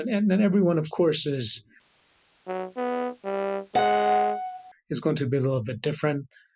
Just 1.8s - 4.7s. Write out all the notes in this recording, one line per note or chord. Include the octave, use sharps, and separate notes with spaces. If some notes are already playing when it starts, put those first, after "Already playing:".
F#3
B3
G3
G#3 F#5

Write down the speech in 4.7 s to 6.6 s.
is going to be a little bit different.